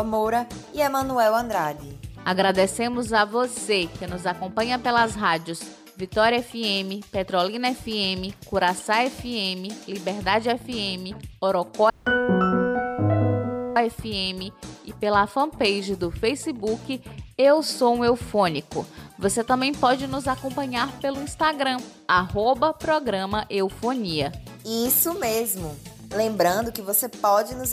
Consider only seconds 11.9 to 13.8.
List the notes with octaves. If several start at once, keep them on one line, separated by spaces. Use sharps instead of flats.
B3 F#6
F#3
E6
B3
B3 F#5
G#2
E5
B3
B3